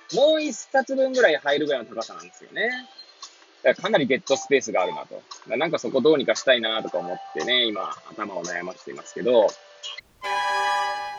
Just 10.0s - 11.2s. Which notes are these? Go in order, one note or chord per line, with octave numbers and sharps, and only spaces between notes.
G4 D5 G#5 B5